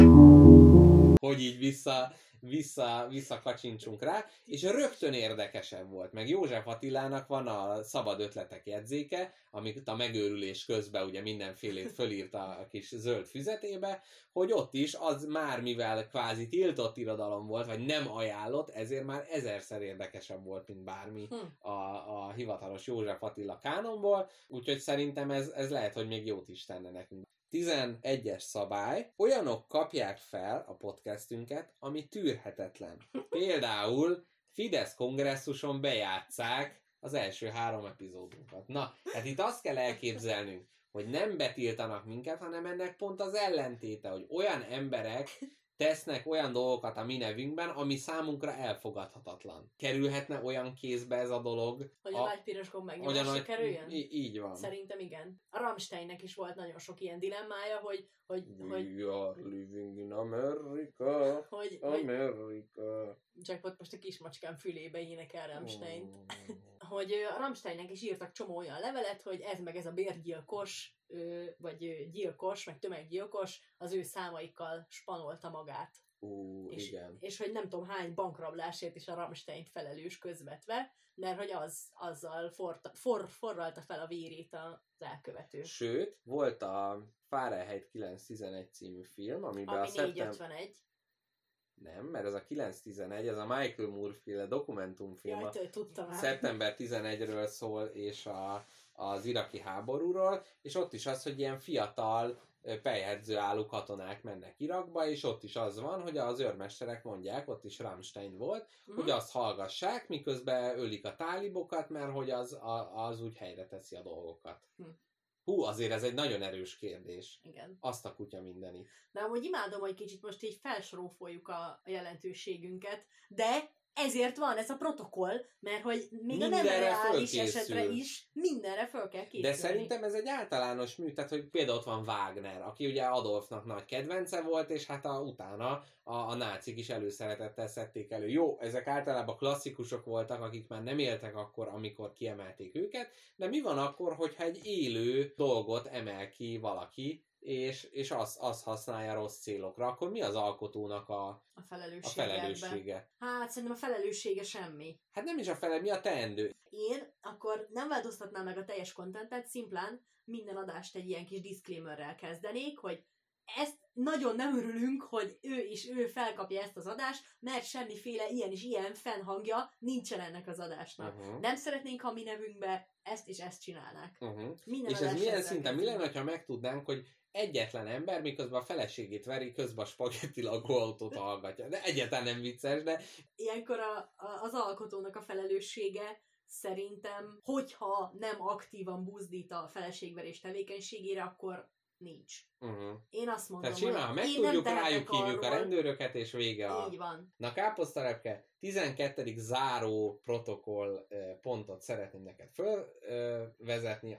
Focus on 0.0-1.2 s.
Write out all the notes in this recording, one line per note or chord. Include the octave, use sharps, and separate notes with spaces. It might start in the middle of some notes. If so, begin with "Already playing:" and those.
Already playing: E2
D3
E2
F3